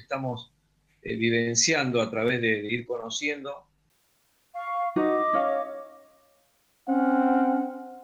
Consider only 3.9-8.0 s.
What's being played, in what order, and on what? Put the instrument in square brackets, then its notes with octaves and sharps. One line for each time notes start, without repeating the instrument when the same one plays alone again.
[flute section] F5 C#6
[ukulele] D#4 F#4 B4 [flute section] D#5 D6
[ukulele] C#4 C#5 F5
[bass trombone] C4 [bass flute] C#4 [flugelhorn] F#5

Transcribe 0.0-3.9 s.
estamos eh, vivenciando a través de, ir conociendo